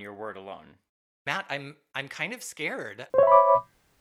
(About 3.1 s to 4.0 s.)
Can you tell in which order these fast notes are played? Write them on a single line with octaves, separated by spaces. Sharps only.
C5 C#5 E5 B5 D6